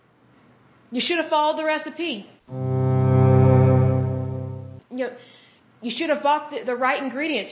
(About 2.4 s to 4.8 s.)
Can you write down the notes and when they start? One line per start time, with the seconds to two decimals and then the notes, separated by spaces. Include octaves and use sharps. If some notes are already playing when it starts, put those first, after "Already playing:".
2.52 G2 C3